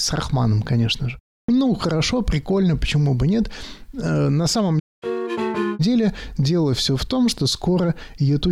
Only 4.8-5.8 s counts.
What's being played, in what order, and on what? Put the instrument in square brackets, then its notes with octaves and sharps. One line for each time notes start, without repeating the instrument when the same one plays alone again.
[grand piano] A#3 [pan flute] F#4
[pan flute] F4
[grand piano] A3 [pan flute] F#4
[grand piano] G#3 [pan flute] F4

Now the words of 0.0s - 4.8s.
с Рахманом, конечно же. Ну, хорошо, прикольно, почему бы нет. Э, на самом